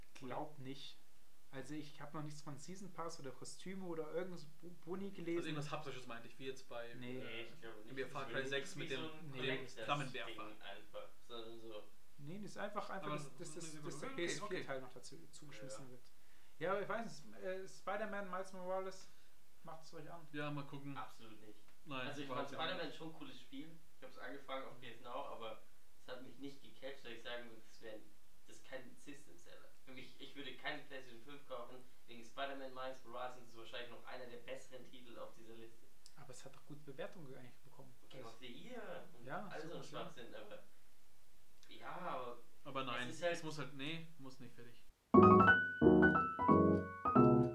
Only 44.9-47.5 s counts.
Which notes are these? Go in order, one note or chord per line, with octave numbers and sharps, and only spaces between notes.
G#2 F#3 C#6
D#6
C#6
E6
F#6
D#2 D#3 F#3
F#6
E6
B5
F#2 E3 G#3 C#6
D#6
C#2 B2 G#3 E6